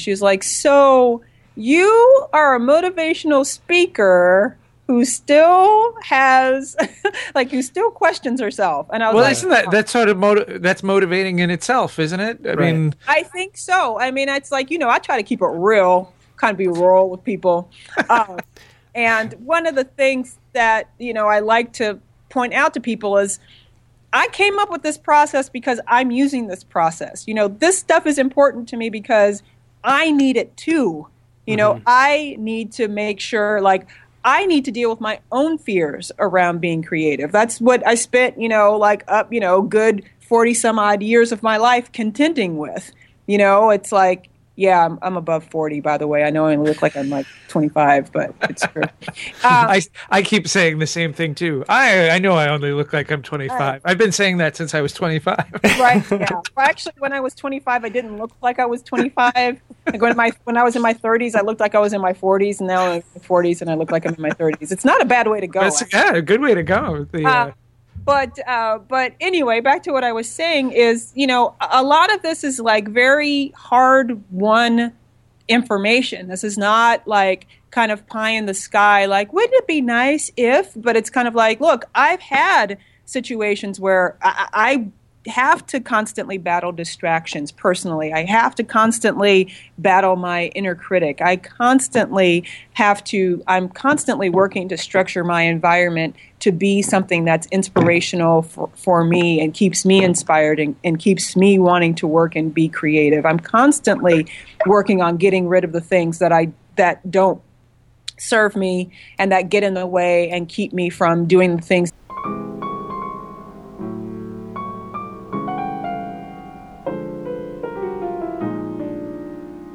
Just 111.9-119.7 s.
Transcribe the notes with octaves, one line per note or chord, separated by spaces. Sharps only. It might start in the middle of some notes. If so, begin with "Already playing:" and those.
C6
C#6
C3 E3 G#3 D6
C#6
C6
C#6
A2 F#3
C#6
D6
C#3 E3 G#3 C#6
F#5
G5
F5
D3 F3 G#3 C5
B4
A#4
G4
F#4
F4
E4
A#2 F3 G#3 D#4
D4